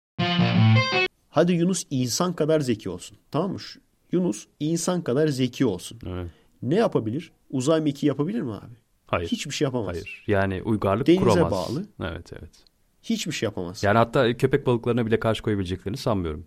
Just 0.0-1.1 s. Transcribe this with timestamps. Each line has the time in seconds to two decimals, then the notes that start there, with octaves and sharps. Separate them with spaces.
0.19 F3
0.39 F3 A#3
0.55 A2
0.76 C5
0.92 F#4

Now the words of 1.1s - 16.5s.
hadi Yunus insan kadar zeki olsun. Tamam mı? Yunus insan kadar zeki olsun. Evet. Ne yapabilir? Uzay mekiği yapabilir mi abi? Hayır. Hiçbir şey yapamaz. Hayır. Yani uygarlık Denize kuramaz. bağlı. Evet evet. Hiçbir şey yapamaz. Yani hatta köpek balıklarına bile karşı koyabileceklerini sanmıyorum.